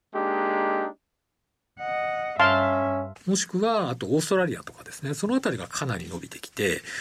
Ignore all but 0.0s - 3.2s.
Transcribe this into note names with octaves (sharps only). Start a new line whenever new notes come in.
G#3 A#3 D4 D#4 G4
D#5 F#5
G2 C#4 E5 F5 A5 C6